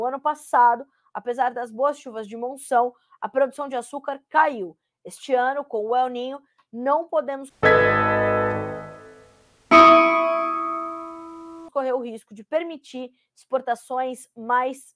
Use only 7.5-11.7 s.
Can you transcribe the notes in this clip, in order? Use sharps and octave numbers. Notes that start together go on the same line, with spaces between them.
G#1 A4 B4 D#5 G#6 B6
E4 C#6 D#6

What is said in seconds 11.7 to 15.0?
correr o risco de permitir exportações mais